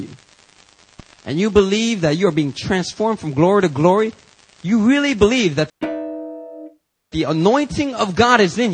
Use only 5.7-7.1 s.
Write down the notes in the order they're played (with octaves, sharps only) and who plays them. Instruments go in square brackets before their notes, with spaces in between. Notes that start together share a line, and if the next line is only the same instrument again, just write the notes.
[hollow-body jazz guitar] D#4 B4 D5 E5